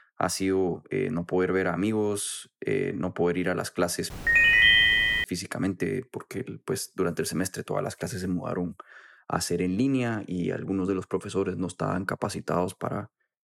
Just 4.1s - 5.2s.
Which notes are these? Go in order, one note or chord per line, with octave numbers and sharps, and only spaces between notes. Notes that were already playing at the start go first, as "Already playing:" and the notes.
A#6
D#7
F#7
B6
G7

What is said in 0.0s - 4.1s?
ha sido eh, no poder ver a amigos, eh, no poder ir a las clases